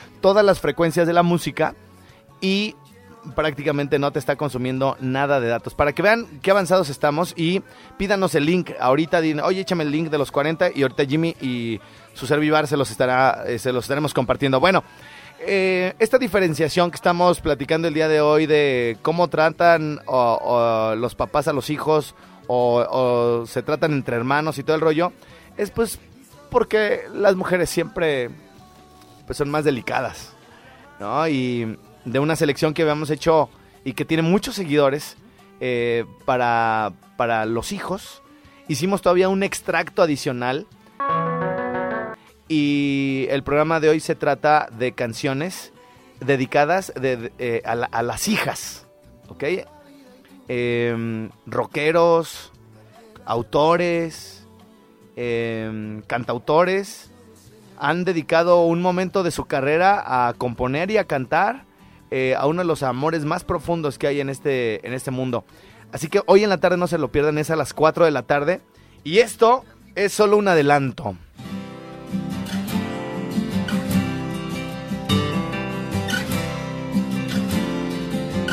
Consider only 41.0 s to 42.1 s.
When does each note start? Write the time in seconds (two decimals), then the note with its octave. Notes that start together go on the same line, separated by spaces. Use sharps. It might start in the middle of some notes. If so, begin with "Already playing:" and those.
Already playing: C#4 C#6
41.09 E3
41.26 B3
41.41 F#3
41.58 B3
41.74 F#3
41.91 A3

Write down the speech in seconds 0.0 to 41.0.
todas las frecuencias de la música y prácticamente no te está consumiendo nada de datos. Para que vean qué avanzados estamos y pídanos el link. Ahorita, oye, échame el link de los 40 y ahorita Jimmy y su servivar se los, estará, eh, se los estaremos compartiendo. Bueno, eh, esta diferenciación que estamos platicando el día de hoy de cómo tratan los papás a los hijos o, o se tratan entre hermanos y todo el rollo, es pues porque las mujeres siempre pues son más delicadas, ¿no? Y de una selección que habíamos hecho y que tiene muchos seguidores eh, para, para los hijos, hicimos todavía un extracto adicional